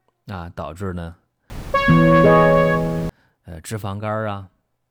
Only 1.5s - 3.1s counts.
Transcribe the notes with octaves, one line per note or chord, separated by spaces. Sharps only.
C#5
E3 B3
G#4 B4 D#5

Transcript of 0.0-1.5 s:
啊，导致呢，